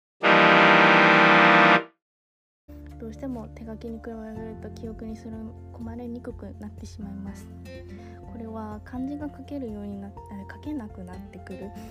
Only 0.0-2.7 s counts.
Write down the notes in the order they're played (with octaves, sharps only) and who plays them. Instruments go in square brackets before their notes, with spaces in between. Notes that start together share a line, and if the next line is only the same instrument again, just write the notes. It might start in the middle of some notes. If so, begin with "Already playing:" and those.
[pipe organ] E3 F3 G3 A#3 D4 D#4